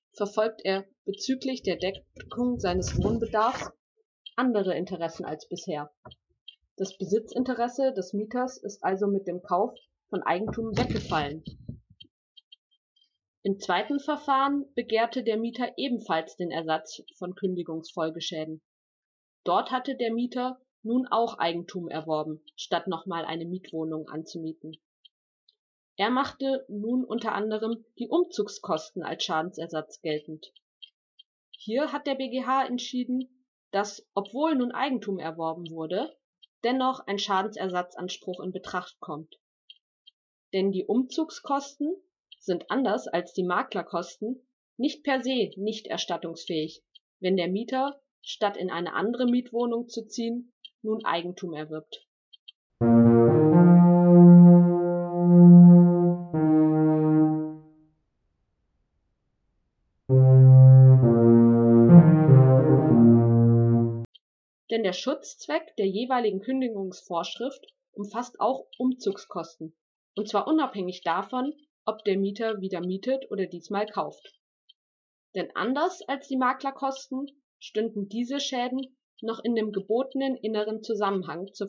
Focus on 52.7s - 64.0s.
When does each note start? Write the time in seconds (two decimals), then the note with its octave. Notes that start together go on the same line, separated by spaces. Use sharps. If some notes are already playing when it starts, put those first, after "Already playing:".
52.81 A#2
53.05 A#2
53.28 D#3
53.52 F3
56.33 D#3
60.09 C3
61.02 A#2
61.89 F3
61.97 D#3
62.28 C3
62.59 D#3
62.69 C3
62.78 D#3
62.90 A#2